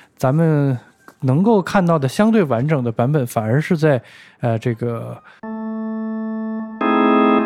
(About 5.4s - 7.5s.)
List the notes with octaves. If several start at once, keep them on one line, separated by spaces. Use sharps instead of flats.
A3
A3 C4 D#4 E4 G#4